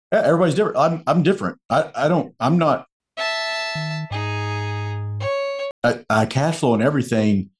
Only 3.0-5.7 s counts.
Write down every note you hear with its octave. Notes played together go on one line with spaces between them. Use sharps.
E5 A5
D#3
G#2 D#4 G#4
C#5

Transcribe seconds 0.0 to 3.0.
Everybody's different. I'm I'm different. I I don't. I'm not.